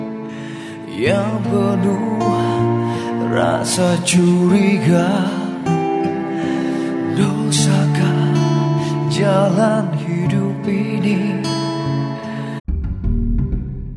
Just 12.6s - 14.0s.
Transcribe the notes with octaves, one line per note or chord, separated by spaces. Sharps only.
D#2
F#2
D#1
C3
B3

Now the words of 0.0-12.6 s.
Yang penuh rasa curiga. Dosakah jalan hidup ini